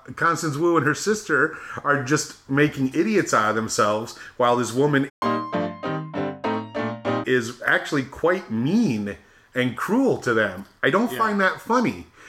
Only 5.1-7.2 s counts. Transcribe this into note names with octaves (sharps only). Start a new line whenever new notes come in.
A#2 G3 A#3 D#4 C6
G2 F3 A3 D4
D#3 G3 C4 D#4
G2 D3 G3 C4
A2 A3 C4 D#4 A#5
A#2 A3 D4
A#2 G3 C4 D#4